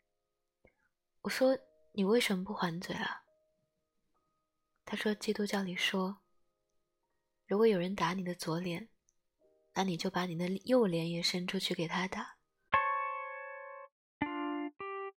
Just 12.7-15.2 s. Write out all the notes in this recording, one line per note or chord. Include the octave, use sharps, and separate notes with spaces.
C5 C#5 A5 C#6
D4 F4
G4